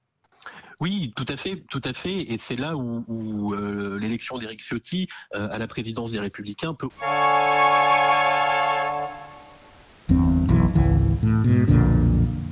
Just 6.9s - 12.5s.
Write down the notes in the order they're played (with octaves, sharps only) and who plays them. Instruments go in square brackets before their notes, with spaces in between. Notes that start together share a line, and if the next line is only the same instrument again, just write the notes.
[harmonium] D3 [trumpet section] A4 C#5 F5 [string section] G#5 C#6
[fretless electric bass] G1 E2 G2 C4
F#1 B1 E3
G#1 C#2 E3
A2
G#2 B2
B1 F2 A#2 D3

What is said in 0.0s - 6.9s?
Oui, tout à fait, tout à fait. Et c'est là où, euh, l'élection d'Éric Ciotti euh, à la présidence des Républicains peut